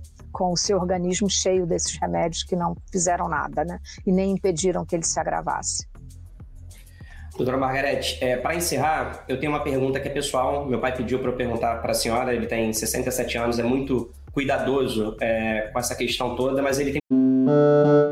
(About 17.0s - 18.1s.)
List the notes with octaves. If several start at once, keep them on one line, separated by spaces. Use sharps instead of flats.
C3
D3
D3